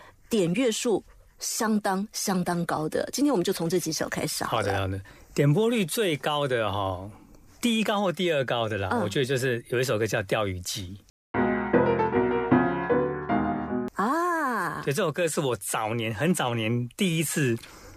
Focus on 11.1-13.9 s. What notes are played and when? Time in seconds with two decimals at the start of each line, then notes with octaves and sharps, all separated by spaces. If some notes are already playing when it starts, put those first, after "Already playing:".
11.34 C#2 B2 G#3
11.73 F2 C3 F3 G#3 B4
11.86 A#4
11.99 A4
12.12 C2 B2 F#3 A#4
12.31 A#4
12.51 D2 C#3 F3
12.90 D#2 D3 F#3 B4
13.29 E1 D#2 D#3 G#3 F5
13.44 F5
13.68 B2 G#3